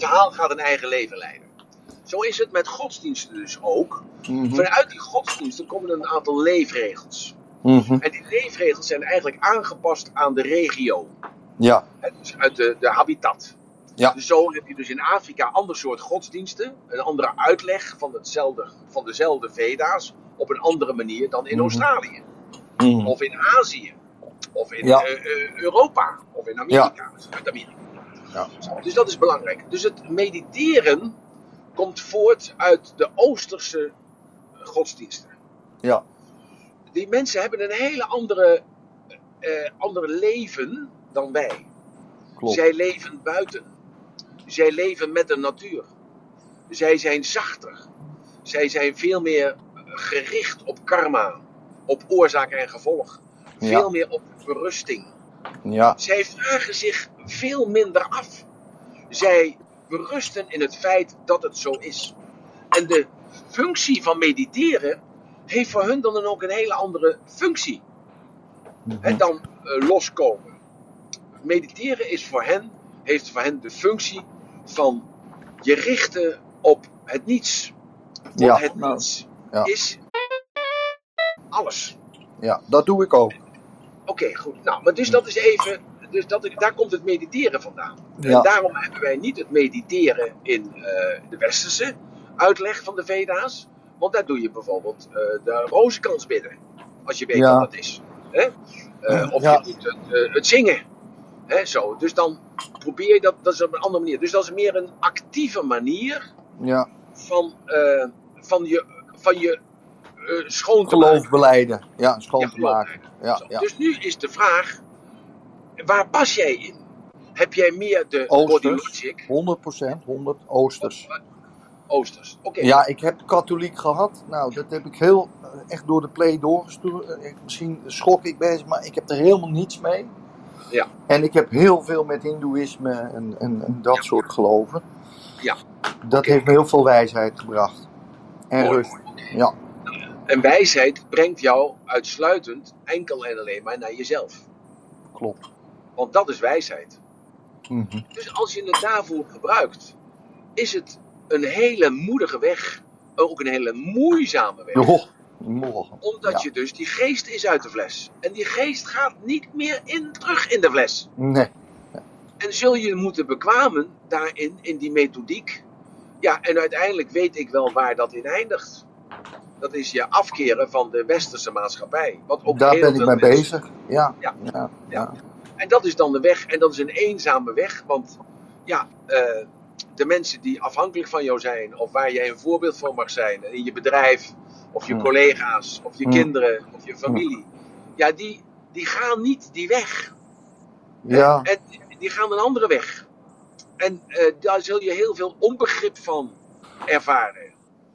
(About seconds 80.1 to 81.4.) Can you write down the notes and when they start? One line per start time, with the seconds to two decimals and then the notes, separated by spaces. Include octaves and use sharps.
80.14 A#4
80.19 B4
80.31 C5
80.56 D5
80.64 C#5
80.71 D5
81.18 E5